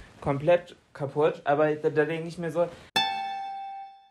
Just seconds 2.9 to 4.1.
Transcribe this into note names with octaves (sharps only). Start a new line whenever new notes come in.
G5 A5